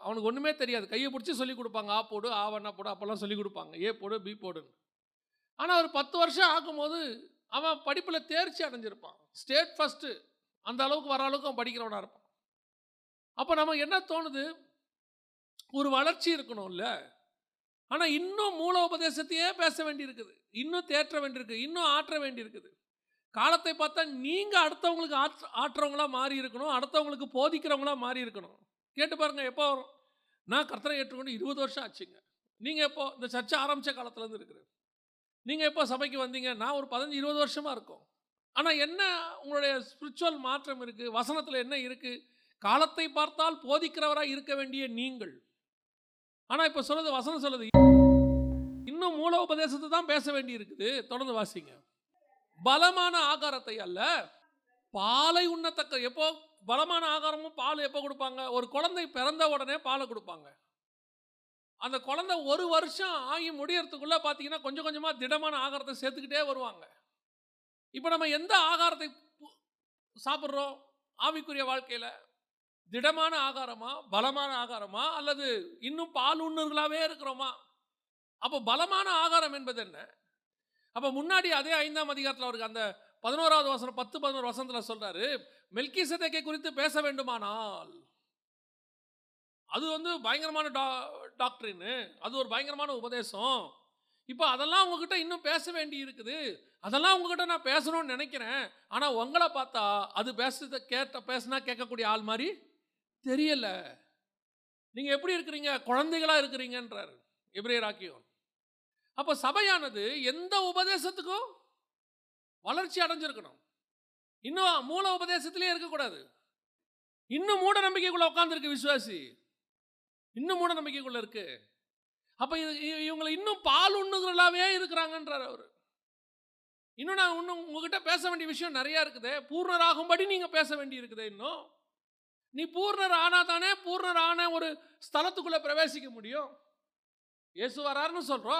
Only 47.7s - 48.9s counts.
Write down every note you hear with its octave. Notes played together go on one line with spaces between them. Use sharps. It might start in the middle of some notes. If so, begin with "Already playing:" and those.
C2 C4 C#5 D5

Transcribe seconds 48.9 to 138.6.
இன்னும் மூல உபதேசத்தை தான் பேச வேண்டி இருக்குது தொடர்ந்து வாசிங்க. பலமான ஆகாரத்தை அல்ல பாலை உண்ணத்தக்க எப்போ பலமான ஆகாரமும் பால் எப்போ கொடுப்பாங்க? ஒரு குழந்தை பிறந்த உடனே பாலை கொடுப்பாங்க. அந்த குழந்தை ஒரு வருஷம் ஆகி முடியறதுக்குள்ளே பார்த்தீங்கன்னா கொஞ்சம் கொஞ்சமாக திடமான ஆகாரத்தை சேர்த்துக்கிட்டே வருவாங்க. இப்போ நம்ம எந்த ஆகாரத்தை சாப்பிட்றோம்? ஆவிக்குரிய வாழ்க்கையில் திடமான ஆகாரமா பலமான ஆகாரமா அல்லது இன்னும் பால் உண்ணர்களாகவே இருக்கிறோமா? அப்போ பலமான ஆகாரம் என்பது என்ன? அப்போ முன்னாடி அதே ஐந்தாம் அதிகாரத்தில் அவருக்கு அந்த பதினோராவது வசனம் பத்து பதினோரு வசனத்தில் சொல்கிறாரு மெல்கி குறித்து பேச வேண்டுமானால் அது வந்து பயங்கரமான டா டாக்டரின்னு அது ஒரு பயங்கரமான உபதேசம். இப்போ அதெல்லாம் உங்ககிட்ட இன்னும் பேச வேண்டி இருக்குது அதெல்லாம் உங்ககிட்ட நான் பேசணும்னு நினைக்கிறேன். ஆனால் உங்களை பார்த்தா அது பேசுறத கேட்ட பேசினா கேட்கக்கூடிய ஆள் மாதிரி தெரியலை. நீங்கள் எப்படி இருக்கிறீங்க? குழந்தைகளாக இருக்கிறீங்கன்றார் எபிரேயராக்கியம் அப்போ சபையானது எந்த உபதேசத்துக்கும் வளர்ச்சி அடைஞ்சிருக்கணும். இன்னும் மூல உபதேசத்திலே இருக்கக்கூடாது. இன்னும் மூட நம்பிக்கைக்குள்ளே உட்காந்துருக்கு விசுவாசி. இன்னும் மூட நம்பிக்கைக்குள்ள இருக்கு. அப்ப இது இவங்களை இன்னும் பால் உண்ணுகிறலாவே இருக்கிறாங்கன்றார் அவர். இன்னும் நான் இன்னும் உங்ககிட்ட பேச வேண்டிய விஷயம் நிறைய இருக்குது. பூர்ணராகும்படி நீங்க பேச வேண்டி இருக்குது இன்னும். நீ பூர்ணர் ஆனா தானே பூர்ணர் ஆன ஒரு ஸ்தலத்துக்குள்ள பிரவேசிக்க முடியும். இயேசு வராருன்னு சொல்றோம்.